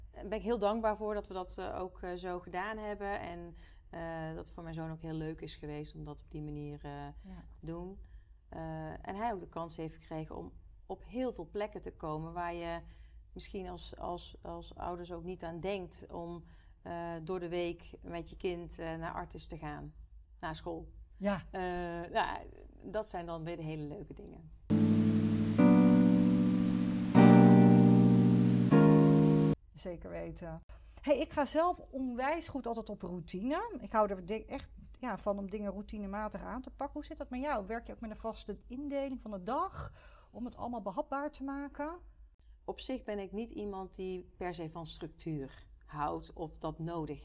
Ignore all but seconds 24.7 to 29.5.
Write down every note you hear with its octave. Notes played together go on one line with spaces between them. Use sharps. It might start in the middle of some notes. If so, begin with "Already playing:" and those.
Already playing: G#2 E3 A3 D4
A#2 F#3 B3 D4
B2 F#3 A#3 D4 G4
D#3 G#3 C#4 F4 A#4